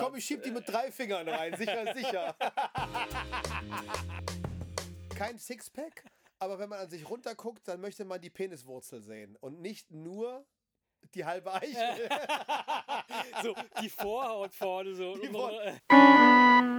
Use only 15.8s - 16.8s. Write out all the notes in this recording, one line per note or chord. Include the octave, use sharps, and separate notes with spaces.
C#4 D4 B5
B3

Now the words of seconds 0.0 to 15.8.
komm, ich schieb die mit drei Fingern rein. Sicher, sicher. Kein Sixpack, aber wenn man an sich runterguckt, dann möchte man die Peniswurzel sehen und nicht nur die halbe Eichel. so, die Vorhaut vorne so. Die vor,